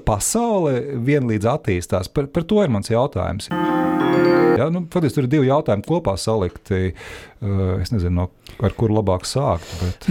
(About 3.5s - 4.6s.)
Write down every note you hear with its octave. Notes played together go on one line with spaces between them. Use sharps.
F3 D#4
C4
F3
C#3 F4
C5
F3
C5
C4 A#4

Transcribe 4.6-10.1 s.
Ja? Nu, Faktiski tur ir divi jautājumi kopā salikti. Uh, es nezinu, no, ar kuru labāk sākt. Bet...